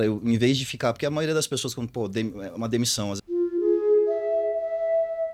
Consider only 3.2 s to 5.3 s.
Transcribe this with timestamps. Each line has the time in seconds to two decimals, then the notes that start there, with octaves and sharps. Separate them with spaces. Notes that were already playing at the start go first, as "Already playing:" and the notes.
3.29 F4
3.60 G#4
4.08 E5
4.58 E5